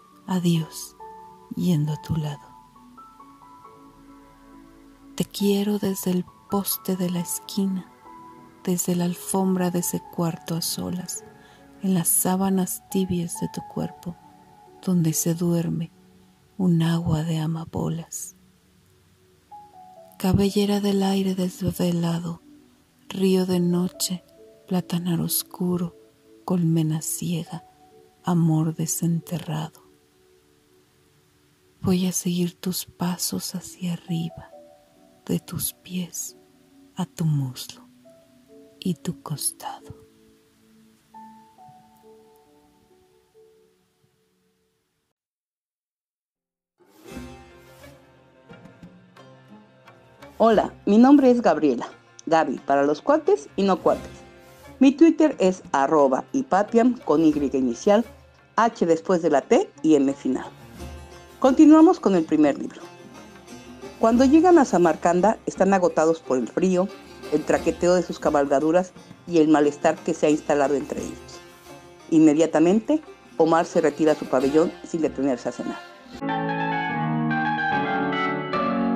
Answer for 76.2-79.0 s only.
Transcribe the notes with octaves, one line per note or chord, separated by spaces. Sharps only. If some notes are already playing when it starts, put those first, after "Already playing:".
Already playing: E3 A3 C#4
G5 A5
G#5
A5
F#5 G#5
D#3 G3 A#3
G5
G#5
G5
D3 F#3 A3 C#4 G#5
F5 G5
E5 F#5
F#3 A#3 C#4 D5 E5